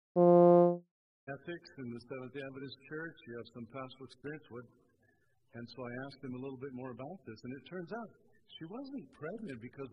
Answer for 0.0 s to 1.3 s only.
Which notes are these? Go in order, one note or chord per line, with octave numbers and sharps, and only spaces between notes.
F3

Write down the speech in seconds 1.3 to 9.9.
ethics in the Seventh day Adventist Church. You have some pastoral experience. What? And so I asked him a little bit more about this, and it turns out she wasn't pregnant because